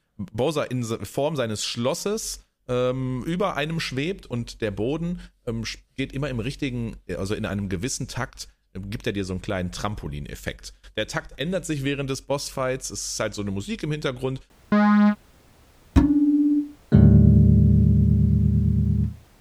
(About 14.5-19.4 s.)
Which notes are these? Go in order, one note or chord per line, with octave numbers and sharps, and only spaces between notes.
G#3
C#4 D4
D#2 A2 D3 D#3 G3 A3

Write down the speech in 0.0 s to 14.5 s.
Bowser in Form seines Schlosses ähm, über einem schwebt und der Boden ähm, geht immer im richtigen, also in einem gewissen Takt, äh, gibt er dir so einen kleinen Trampolineffekt. Der Takt ändert sich während des Bossfights, es ist halt so eine Musik im Hintergrund